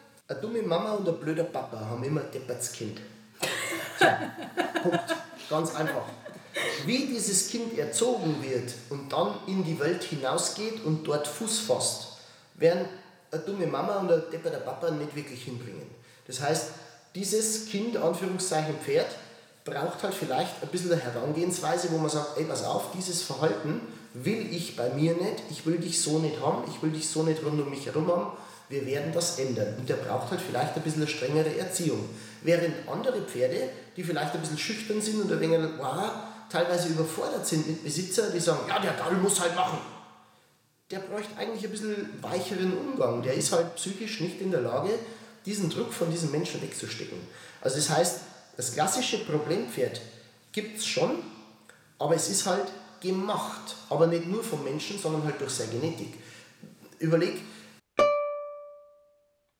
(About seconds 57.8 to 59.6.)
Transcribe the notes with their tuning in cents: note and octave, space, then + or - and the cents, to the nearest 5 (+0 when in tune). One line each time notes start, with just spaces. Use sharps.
D5 -10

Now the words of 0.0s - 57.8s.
eine dumme Mama und ein blöder Papa haben immer ein deppertes Kind. So, Punkt. Ganz einfach. Wie dieses Kind erzogen wird und dann in die Welt hinausgeht und dort Fuß fasst, werden eine dumme Mama und ein depperter Papa nicht wirklich hinbringen. Das heißt, dieses Kind, Anführungszeichen Pferd, braucht halt vielleicht ein bisschen eine Herangehensweise, wo man sagt, ey, pass auf, dieses Verhalten will ich bei mir nicht, ich will dich so nicht haben, ich will dich so nicht rund um mich herum haben, wir werden das ändern. Und der braucht halt vielleicht ein bisschen eine strengere Erziehung. Während andere Pferde, die vielleicht ein bisschen schüchtern sind und ein wenig wow, teilweise überfordert sind mit Besitzer, die sagen, ja, der Gall muss halt machen. der bräuchte eigentlich ein bisschen weicheren Umgang. Der ist halt psychisch nicht in der Lage, diesen Druck von diesem Menschen wegzustecken. Also das heißt, das klassische Problempferd gibt es schon, aber es ist halt gemacht. Aber nicht nur vom Menschen, sondern halt durch seine Genetik. Überleg,